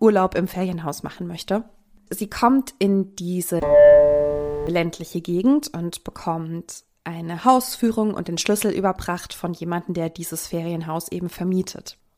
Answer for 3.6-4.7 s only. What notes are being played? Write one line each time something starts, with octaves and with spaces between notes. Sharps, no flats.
D3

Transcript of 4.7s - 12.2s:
ländliche Gegend und bekommt eine Hausführung und den Schlüssel überbracht von jemandem, der dieses Ferienhaus eben vermietet.